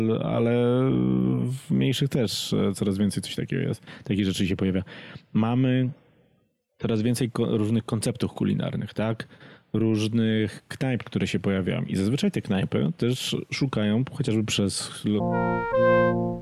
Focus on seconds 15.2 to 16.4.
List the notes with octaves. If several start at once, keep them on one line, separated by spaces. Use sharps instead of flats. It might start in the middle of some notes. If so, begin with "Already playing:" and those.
Already playing: A#2 F3
A#4
A#2 F3 C5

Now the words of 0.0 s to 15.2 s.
ale w mniejszych też e, coraz więcej coś takiego jest, takich rzeczy się pojawia. Mamy coraz więcej różnych konceptów kulinarnych, tak? Różnych knajp, które się pojawiają. I zazwyczaj te knajpy też szukają, chociażby przez